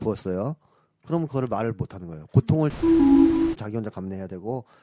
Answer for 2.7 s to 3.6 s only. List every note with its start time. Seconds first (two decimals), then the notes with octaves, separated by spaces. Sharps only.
2.82 E4
2.99 C#4
3.15 E4
3.33 E4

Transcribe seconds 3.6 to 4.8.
자기 혼자 감내해야 되고